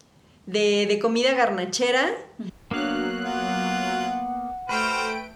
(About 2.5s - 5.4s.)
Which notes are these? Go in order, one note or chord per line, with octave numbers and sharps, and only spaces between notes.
F#3 A#3 B3 D4 F5 F#6
F4 F#5
A3 F#4 B4 C5 G5 F6 D7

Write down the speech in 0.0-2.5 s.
De, de comida garnachera.